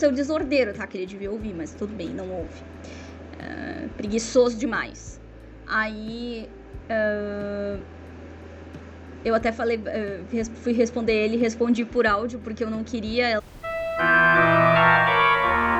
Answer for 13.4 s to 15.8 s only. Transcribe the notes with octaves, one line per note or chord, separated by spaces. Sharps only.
E5
E3 B3 E4 F4 G6
A#2 E3 D#5 E5 D6
F5 G5 A5 A#5 C#6 F6
A#4 C#5 B5 C#6 D6
D#2 A#3 F4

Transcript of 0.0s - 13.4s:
seu desordeiro, tá? Que ele devia ouvir, mas tudo bem, não ouve. É, preguiçoso demais. Aí. Uh, eu até falei, uh, fui responder ele, respondi por áudio, porque eu não queria